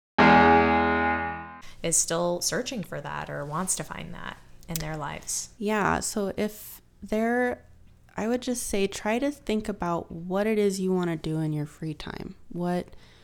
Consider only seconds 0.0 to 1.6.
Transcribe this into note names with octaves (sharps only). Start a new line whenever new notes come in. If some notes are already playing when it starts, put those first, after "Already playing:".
E2 G#3